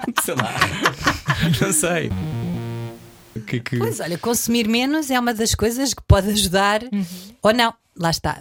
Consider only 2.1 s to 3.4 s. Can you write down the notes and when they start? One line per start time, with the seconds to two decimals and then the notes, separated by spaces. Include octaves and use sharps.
2.11 F#2
2.21 D#3
2.32 A#2
2.43 F3
2.54 A#2